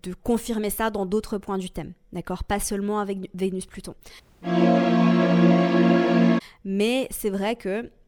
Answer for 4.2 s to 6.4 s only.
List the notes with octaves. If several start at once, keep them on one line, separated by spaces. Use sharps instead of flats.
F3 A#3 C#4 E4 F4 C#5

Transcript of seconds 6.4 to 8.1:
Mais c'est vrai que